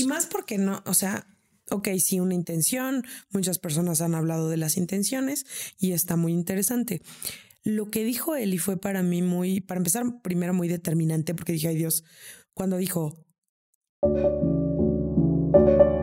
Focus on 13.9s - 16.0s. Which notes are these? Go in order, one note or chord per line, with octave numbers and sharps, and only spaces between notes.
D2 D5
C#5
D5
C#3 E3
D2
C#3 E3
D2 D5
C#5
D5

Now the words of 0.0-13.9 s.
Y más porque no, o sea, ok, sí, una intención, muchas personas han hablado de las intenciones y está muy interesante. Lo que dijo Eli fue para mí muy, para empezar, primero muy determinante, porque dije, ay Dios, cuando dijo,